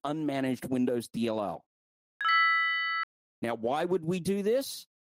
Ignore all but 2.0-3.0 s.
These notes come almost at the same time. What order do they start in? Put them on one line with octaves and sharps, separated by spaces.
G#6 E6 B6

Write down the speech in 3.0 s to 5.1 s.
Now, why would we do this?